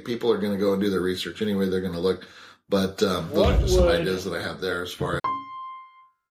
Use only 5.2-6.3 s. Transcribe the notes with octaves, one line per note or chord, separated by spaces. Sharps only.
C6